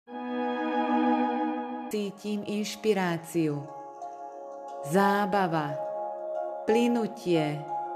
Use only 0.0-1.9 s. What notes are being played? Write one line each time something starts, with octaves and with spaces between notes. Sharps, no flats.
B3 D#4 G#5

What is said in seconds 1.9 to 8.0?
cítim inšpiráciu, zábava, plynutie